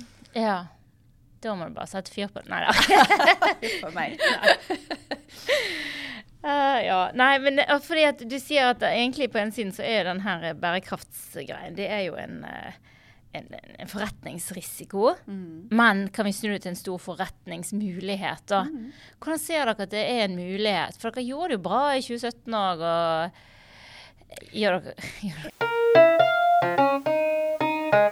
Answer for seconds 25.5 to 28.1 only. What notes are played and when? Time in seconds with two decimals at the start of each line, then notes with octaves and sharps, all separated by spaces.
25.61 A#4
25.95 E4
26.19 F5
26.62 F3
26.78 C#4
27.06 D#4
27.61 D#4
27.92 G#3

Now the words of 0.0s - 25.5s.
ja. Da må du bare sette fyr på det. Nei da. For meg. Uh, ja. Nei, men fordi at du sier at egentlig på en side så er den her bærekraftsgreien det er jo en, en, en forretningsrisiko. Mm. Men kan vi snu det til en stor forretningsmulighet? da? Mm. Hvordan ser dere at det er en mulighet? For dere gjorde det jo bra i 2017 òg. Gjør dere, gjør dere.